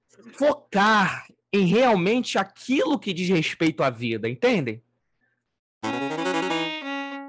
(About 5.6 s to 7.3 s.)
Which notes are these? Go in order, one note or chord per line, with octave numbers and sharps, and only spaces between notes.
A2 C#4
B2
C#3
D#3
E3 C#4
F#3
E3
F#3
E3 D#4
C#4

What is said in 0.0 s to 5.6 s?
focar em realmente aquilo que diz respeito à vida, entendem?